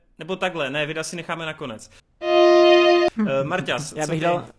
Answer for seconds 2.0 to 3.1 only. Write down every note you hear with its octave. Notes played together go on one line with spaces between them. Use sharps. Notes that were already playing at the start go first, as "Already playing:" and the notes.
F4 D#5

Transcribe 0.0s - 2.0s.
nebo takhle, ne, vida si necháme nakonec.